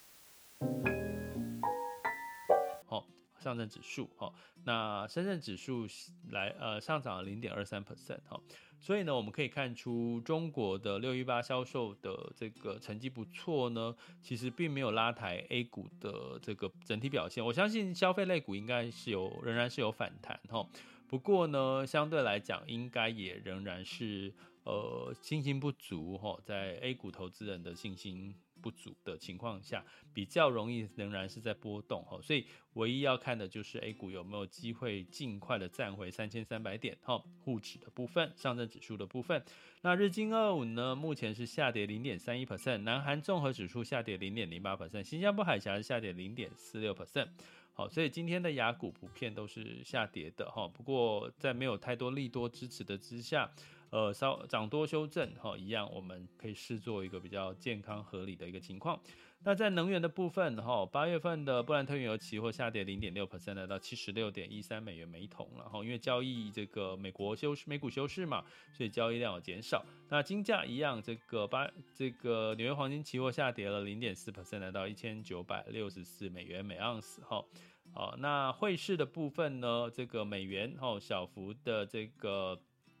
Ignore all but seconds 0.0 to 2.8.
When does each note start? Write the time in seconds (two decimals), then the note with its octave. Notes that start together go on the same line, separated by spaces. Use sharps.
0.61 B2 D3 C4
0.83 E1 G#3 G4 G#6 D#7
1.35 A#1
1.63 B4 G#5 A#5
2.05 A#5 A6 B6
2.49 A#4 C#5 D5 F#5 G5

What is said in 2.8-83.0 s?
哈，上证指数哈，那深圳指数 来呃上涨了零点二三 percent 哈，所以呢，我们可以看出中国的六一八销售的这个成绩不错呢，其实并没有拉抬 A 股的这个整体表现。我相信消费类股应该是有仍然是有反弹哈，不过呢，相对来讲应该也仍然是呃信心不足哈，在 A 股投资人的信心。不足的情况下，比较容易仍然是在波动哈，所以唯一要看的就是 A 股有没有机会尽快的站回三千三百点哈，沪指的部分，上证指数的部分。那日经二五呢，目前是下跌零点三一 percent，南韩综合指数下跌零点零八 percent，新加坡海峡是下跌零点四六 percent。好，所以今天的亚股普遍都是下跌的哈，不过在没有太多利多支持的之下。呃，稍涨多修正哈，一样我们可以视作一个比较健康合理的一个情况。那在能源的部分哈，八月份的布兰特原油期货下跌零点六 percent，来到七十六点一三美元每桶了哈。因为交易这个美国休市，美股休市嘛，所以交易量有减少。那金价一样，这个八这个纽约黄金期货下跌了零点四 percent，来到一千九百六十四美元每盎司哈。好，那汇市的部分呢，这个美元哈小幅的这个。